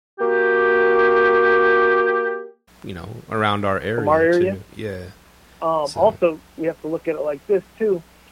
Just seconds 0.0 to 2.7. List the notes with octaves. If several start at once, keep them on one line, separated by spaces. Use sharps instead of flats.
A#3 F#4 G4